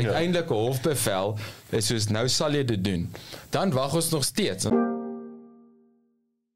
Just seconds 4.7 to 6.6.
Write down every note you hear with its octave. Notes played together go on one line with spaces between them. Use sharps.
A#3 G4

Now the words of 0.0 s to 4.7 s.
uiteindelik 'n hofbevel is soos nou sal jy dit doen. Dan wag ons nog steeds.